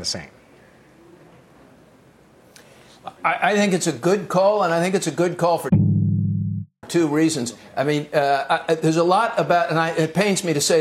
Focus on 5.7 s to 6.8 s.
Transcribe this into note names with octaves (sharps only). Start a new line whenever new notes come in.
G#2 D3 E3 G3